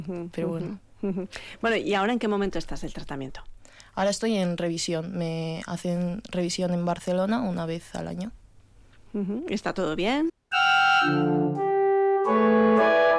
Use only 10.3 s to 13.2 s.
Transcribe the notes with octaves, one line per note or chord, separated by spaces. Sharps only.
F#5 G5 E6 F6
D3 F3
G4
A3 G#4 B4 C#5
E4 B4 D5 G#5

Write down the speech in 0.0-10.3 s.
pero bueno. Bueno, ¿y ahora en qué momento estás del tratamiento? Ahora estoy en revisión, me hacen revisión en Barcelona una vez al año. ¿Está todo bien?